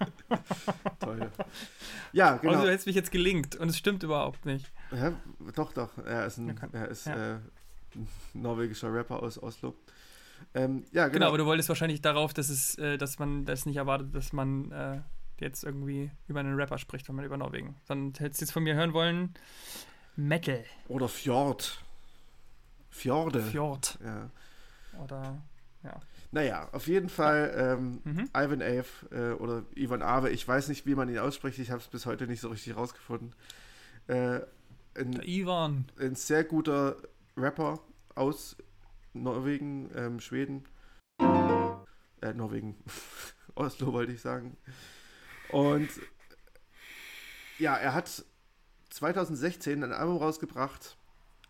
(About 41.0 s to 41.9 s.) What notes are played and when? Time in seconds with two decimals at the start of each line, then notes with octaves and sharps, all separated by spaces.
41.19 G2 F3 C4 E4 A#5
41.34 A5
41.49 A#4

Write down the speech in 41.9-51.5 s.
äh, Norwegen, Oslo wollte ich sagen. Und ja, er hat 2016 ein Album rausgebracht,